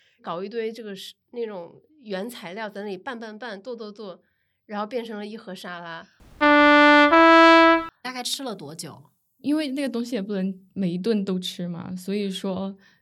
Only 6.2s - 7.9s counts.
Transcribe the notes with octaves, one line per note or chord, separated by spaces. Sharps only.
D4
E4